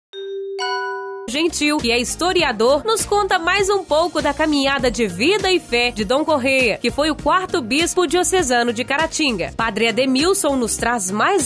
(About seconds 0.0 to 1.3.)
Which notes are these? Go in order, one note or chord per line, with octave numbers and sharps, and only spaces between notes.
G4
F#5 B5 F#6